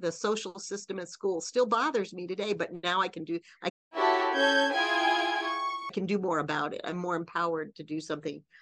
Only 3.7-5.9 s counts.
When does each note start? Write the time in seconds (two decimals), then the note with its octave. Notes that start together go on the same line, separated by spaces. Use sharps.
3.95 E4 F#4 G4 A4 C#5 E5
4.33 C#4 A4 G6 G#6
4.73 E4 F4 G#4 G5 G#5 G#6
5.44 C#6